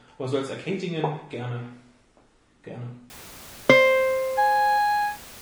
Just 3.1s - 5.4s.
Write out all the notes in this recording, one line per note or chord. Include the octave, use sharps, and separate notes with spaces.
C5
G#5